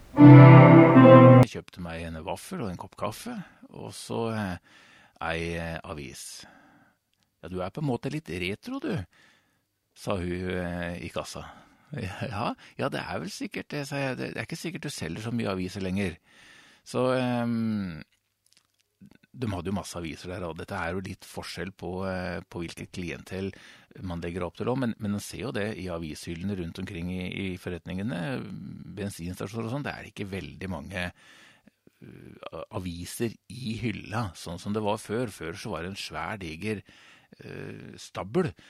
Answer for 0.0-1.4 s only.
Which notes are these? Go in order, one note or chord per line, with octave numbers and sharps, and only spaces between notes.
C3 E3 D4
B2 C4